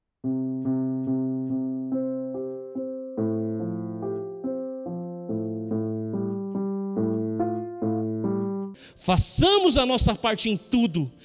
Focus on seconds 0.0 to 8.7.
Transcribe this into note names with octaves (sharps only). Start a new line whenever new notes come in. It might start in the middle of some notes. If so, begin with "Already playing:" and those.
C3
C3
C3
C3
C4
G4
C4
A2
F3
G4
C4
F3
A2
A2
G3
G3
A2
F4
A2
G3